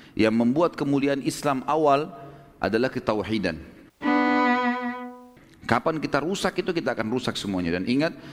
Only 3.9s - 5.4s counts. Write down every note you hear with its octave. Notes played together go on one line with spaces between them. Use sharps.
B3 D4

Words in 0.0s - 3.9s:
Yang membuat kemuliaan Islam awal adalah ketauhidan.